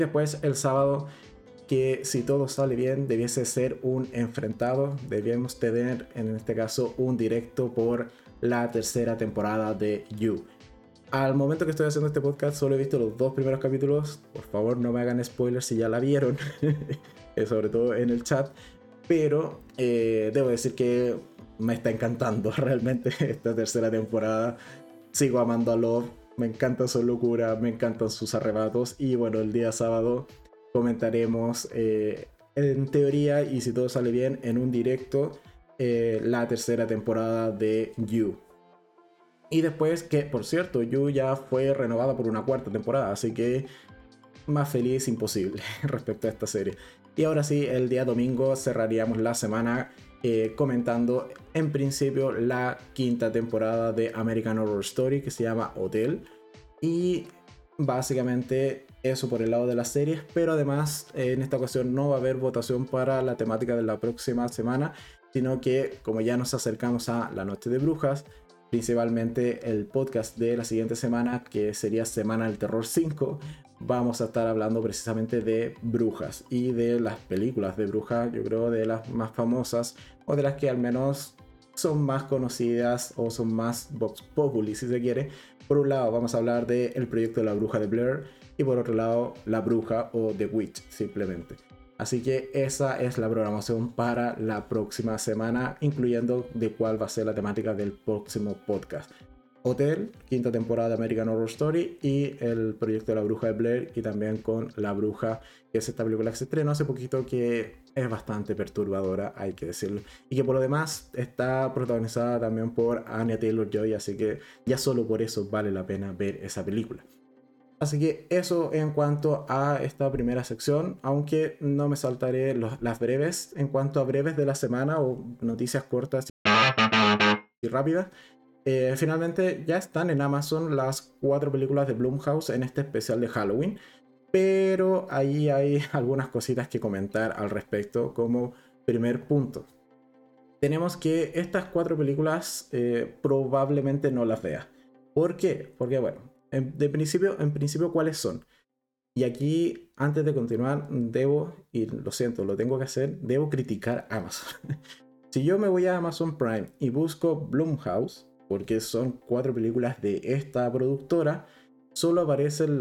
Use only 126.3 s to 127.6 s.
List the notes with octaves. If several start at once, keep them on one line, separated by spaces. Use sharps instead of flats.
G#2
A2
C3
A2
A2
G#2
G#2